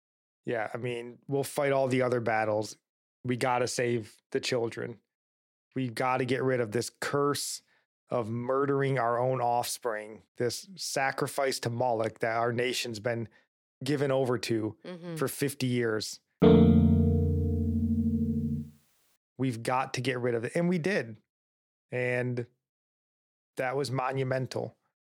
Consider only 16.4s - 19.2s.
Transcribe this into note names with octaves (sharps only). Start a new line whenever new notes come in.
F2 D3 A3 A#3